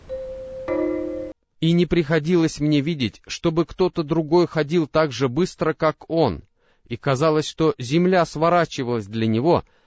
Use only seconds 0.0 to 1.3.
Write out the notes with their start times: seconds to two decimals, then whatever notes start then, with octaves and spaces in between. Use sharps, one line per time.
0.09 C5
0.68 D#4 F4 C5 C#5 D#5